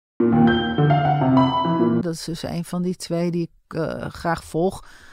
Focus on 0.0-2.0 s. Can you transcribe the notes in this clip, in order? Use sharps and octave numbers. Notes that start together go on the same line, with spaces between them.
A#2
D#2
G6
D3
F5
F#5
C3
B5
E3
A#2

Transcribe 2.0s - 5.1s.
Dat is dus een van die twee die ik graag volg.